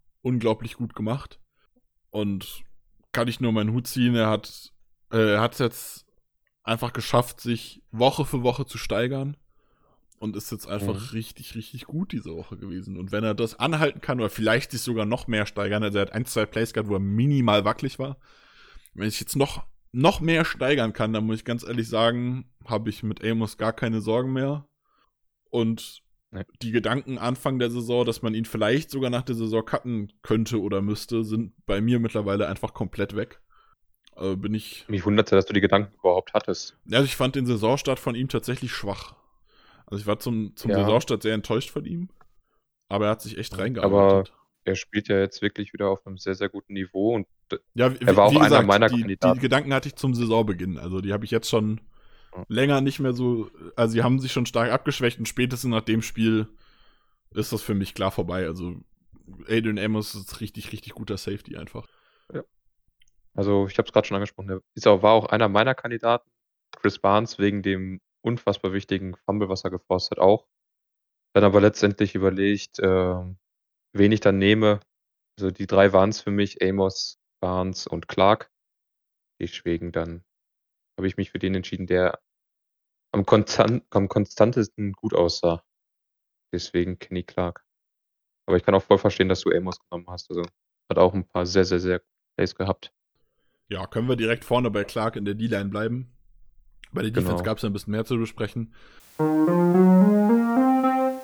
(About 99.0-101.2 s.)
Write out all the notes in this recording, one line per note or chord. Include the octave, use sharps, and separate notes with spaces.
D#3
F3
F#3
G#3
A#3
C4
C4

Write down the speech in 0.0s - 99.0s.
unglaublich gut gemacht. Und kann ich nur meinen Hut ziehen. Er hat, äh, er hat es jetzt einfach geschafft, sich Woche für Woche zu steigern und ist jetzt einfach mhm. richtig, richtig gut diese Woche gewesen. Und wenn er das anhalten kann oder vielleicht sich sogar noch mehr steigern, also er hat ein, zwei Plays gehabt, wo er minimal wackelig war. Wenn ich jetzt noch, noch mehr steigern kann, dann muss ich ganz ehrlich sagen, habe ich mit Amos gar keine Sorgen mehr. Und die Gedanken Anfang der Saison, dass man ihn vielleicht sogar nach der Saison cutten könnte oder müsste, sind bei mir mittlerweile einfach komplett weg äh, bin ich. Mich wunderte, dass du die Gedanken überhaupt hattest. Also ich fand den Saisonstart von ihm tatsächlich schwach. Also ich war zum, zum ja. Saisonstart sehr enttäuscht von ihm. Aber er hat sich echt reingearbeitet. Aber er spielt ja jetzt wirklich wieder auf einem sehr, sehr guten Niveau und ja, wie, er war auch wie einer gesagt, meiner die, Kandidaten. Die Gedanken hatte ich zum Saisonbeginn. Also die habe ich jetzt schon Ja. länger nicht mehr so. Also sie haben sich schon stark abgeschwächt und spätestens nach dem Spiel ist das für mich klar vorbei. Also Adrian Amos ist richtig, richtig guter Safety einfach. Also ich habe es gerade schon angesprochen, der ist auch, war auch einer meiner Kandidaten. Chris Barnes wegen dem unfassbar wichtigen Fumble, was er geforst hat, auch. Dann aber letztendlich überlegt, äh, wen ich dann nehme. Also die drei waren es für mich, Amos, Barnes und Clark. Deswegen dann habe ich mich für den entschieden, der am, konstant, am konstantesten gut aussah. Deswegen Kenny Clark. Aber ich kann auch voll verstehen, dass du Amos genommen hast. Also hat auch ein paar sehr, sehr, sehr Plays gehabt. Ja, können wir direkt vorne bei Clark in der D-Line bleiben. Bei der Defense Genau. gab es ja ein bisschen mehr zu besprechen.